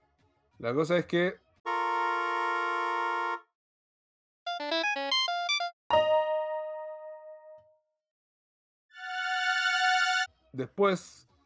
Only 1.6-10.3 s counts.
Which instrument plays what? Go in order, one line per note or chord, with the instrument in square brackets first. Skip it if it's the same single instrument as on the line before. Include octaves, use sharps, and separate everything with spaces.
[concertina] F4 A4 A#4 A#5 C#6
[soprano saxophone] F5
D4
E4
G#5
C#4
C6
F5
D6
F5
[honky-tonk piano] D#5 A#5
[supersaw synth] F#5 F6 F#6 A6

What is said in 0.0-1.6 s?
la cosa es que